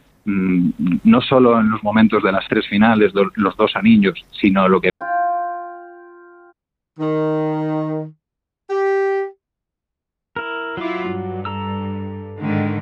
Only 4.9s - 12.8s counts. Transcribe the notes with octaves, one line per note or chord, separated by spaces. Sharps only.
F4 G5
D#3
G4
E4 A#4
F#3 E4 F4 D6
G2
A4 A#5 E6
G#2 D3 D#3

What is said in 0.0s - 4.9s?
mm, no solo en los momentos de las tres finales, los dos anillos, sino lo que